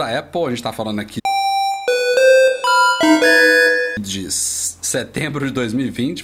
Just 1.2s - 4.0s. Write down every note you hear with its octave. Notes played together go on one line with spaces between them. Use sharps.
G5
B4
C5
B5 F6
D#4 E5
B4 G#6 A6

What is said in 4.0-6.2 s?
de setembro de 2020.